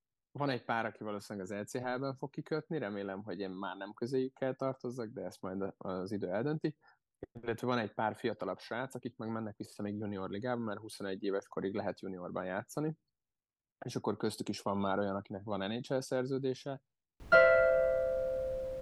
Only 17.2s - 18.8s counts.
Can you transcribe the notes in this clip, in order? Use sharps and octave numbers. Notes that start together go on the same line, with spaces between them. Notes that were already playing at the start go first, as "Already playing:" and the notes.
C5 D5 E5 F6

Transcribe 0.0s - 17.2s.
van egy pár, aki valószínűleg az LCH-ben fog kikötni, remélem, hogy én már nem közéjük kell tartozzak, de ezt majd az idő eldönti. Illetve van egy pár fiatalabb srác, akik meg mennek vissza még junior ligában, mert 21 éves korig lehet juniorban játszani. És akkor köztük is van már olyan, akinek van NHL szerződése,